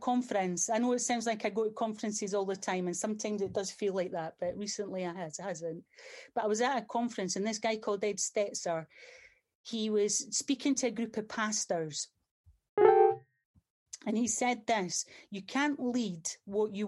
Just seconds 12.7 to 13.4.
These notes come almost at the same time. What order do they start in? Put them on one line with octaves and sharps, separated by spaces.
G#4 F#4 A4 G5